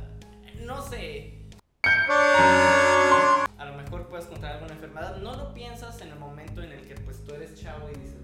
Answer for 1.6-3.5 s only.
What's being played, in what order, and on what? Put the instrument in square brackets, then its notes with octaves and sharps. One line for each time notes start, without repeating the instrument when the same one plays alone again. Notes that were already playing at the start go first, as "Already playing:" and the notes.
[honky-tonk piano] G6 C#7
[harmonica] D4 C#5
[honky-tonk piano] F#2 A#5
C6